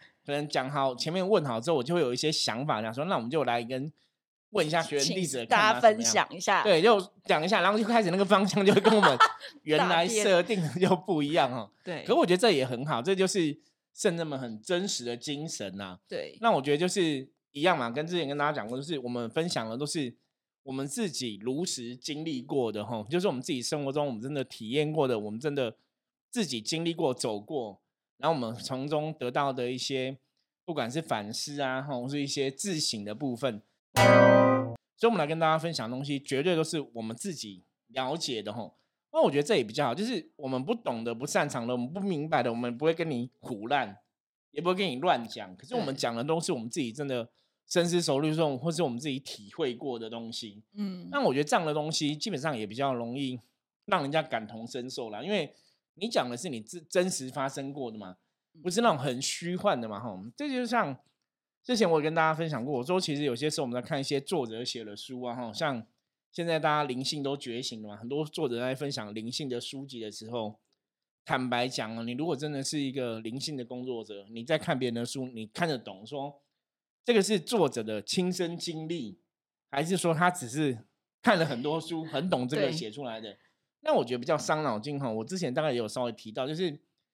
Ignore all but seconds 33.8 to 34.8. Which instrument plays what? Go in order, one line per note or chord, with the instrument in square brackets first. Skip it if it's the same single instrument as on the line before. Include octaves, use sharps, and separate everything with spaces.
[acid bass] A#2 [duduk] G3 [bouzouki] B3 G4 D#5 [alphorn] C4